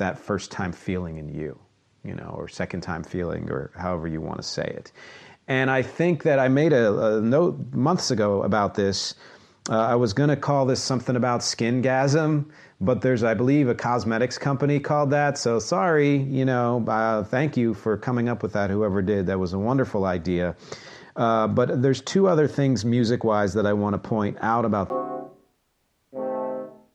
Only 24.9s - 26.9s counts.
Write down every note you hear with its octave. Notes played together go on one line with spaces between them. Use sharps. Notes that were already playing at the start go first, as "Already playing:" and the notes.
Already playing: D2 C3 F#3 C4 F#4
C3 D#3 A3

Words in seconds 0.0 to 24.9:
that first time feeling in you, you know, or second time feeling, or however you want to say it. And I think that I made a, a note months ago about this. Uh, I was going to call this something about skin skingasm, but there's, I believe, a cosmetics company called that. So sorry, you know, uh, thank you for coming up with that, whoever did. That was a wonderful idea. Uh, but there's two other things music wise that I want to point out about